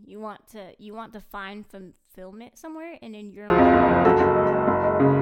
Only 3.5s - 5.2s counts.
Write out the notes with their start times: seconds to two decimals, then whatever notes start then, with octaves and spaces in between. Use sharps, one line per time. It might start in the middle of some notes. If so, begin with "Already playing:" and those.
Already playing: C#2 F3 F4 F#4 G#4
3.58 F2
3.74 F#1
3.89 F3
4.05 F#2 F#4 A4
4.20 F#1
4.36 G#3
4.52 G#3
4.68 F#1
4.83 G#3
5.00 C#3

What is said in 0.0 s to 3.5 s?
You want to you want to find fulfillment somewhere and in your